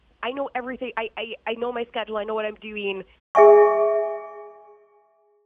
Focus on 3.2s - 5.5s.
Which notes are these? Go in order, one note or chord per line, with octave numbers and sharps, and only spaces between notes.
G#4 E5 G#5 C#6